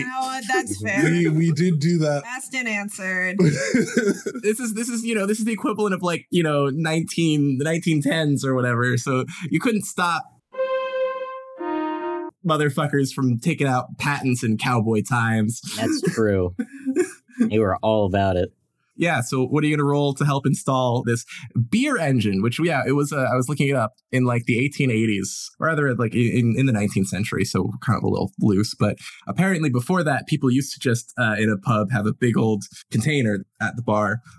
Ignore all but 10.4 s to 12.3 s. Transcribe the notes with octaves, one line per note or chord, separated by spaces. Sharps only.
C5
D#4 F4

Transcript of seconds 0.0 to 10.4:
You know what? That's fair. We we did do that. Asked and answered. This is this is you know this is the equivalent of like you know 19 the 1910s or whatever. So you couldn't stop